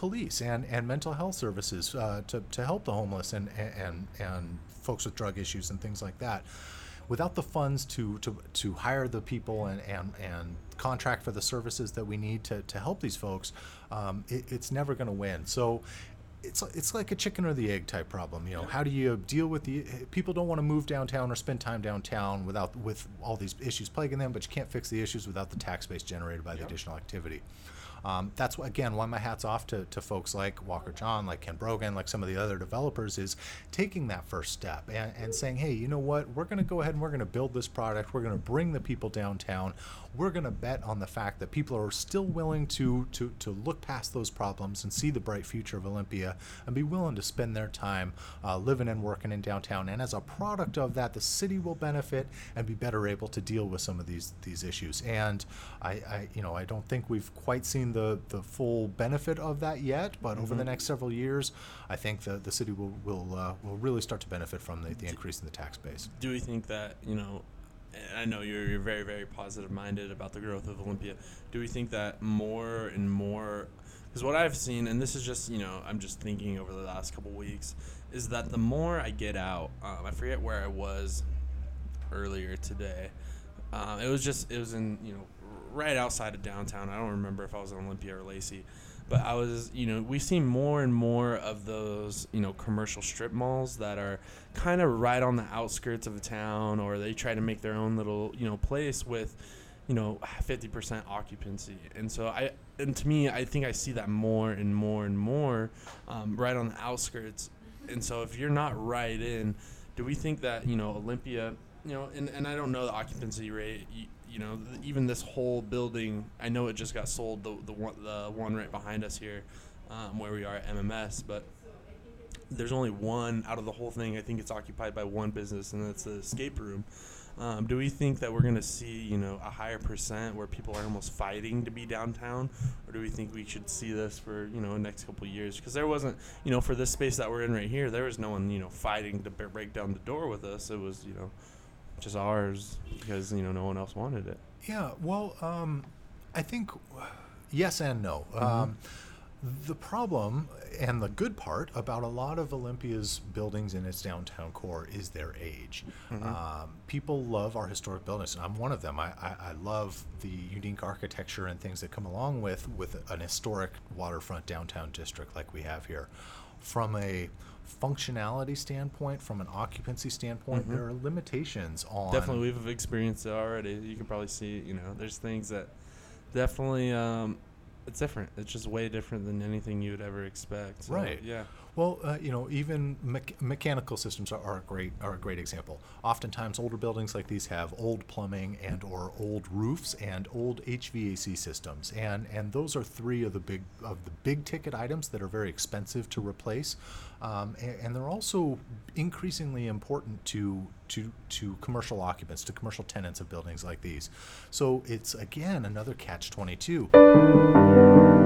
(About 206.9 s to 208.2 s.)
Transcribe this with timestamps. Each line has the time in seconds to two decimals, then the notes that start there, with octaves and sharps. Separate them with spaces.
206.94 D4 B4 D5
207.14 D#3
207.34 D#3
207.55 G2
207.75 B3
207.95 D#3